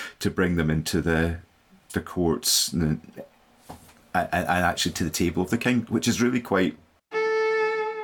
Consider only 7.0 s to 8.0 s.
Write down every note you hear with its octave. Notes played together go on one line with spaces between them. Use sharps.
A4